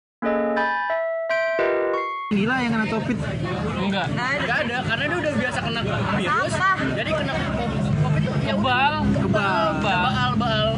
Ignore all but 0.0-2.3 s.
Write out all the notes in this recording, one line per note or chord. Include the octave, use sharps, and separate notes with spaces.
A#3 C#4 G#4 A4 D#5
G#5 B5 G6 A6
E5
E5 C6 G6 D7
F4 G4 A#4 B4 D#5
C#6 C7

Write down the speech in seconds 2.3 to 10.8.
gila yang kena covid? enggak. Nggak ada, karena dia udah biasa kena virus. Jadi kena kebal Kebal. baal baal.